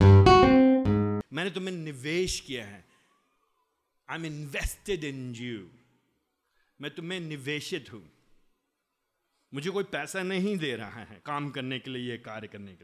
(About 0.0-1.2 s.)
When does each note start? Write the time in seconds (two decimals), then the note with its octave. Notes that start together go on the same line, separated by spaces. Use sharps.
0.01 G2
0.26 F#4
0.43 C4
0.85 G#2